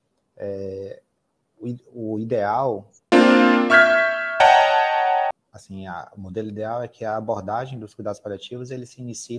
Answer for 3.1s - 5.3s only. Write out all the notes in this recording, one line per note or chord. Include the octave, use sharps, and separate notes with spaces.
A#3 C4 D4 F4
E5 C#6 F6 G6 G#6 B6
C#5 D#5 F#5 G5 A5 A#5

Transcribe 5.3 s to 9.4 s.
assim, a, o modelo ideal é que a abordagem dos cuidados paliativos ele se inicie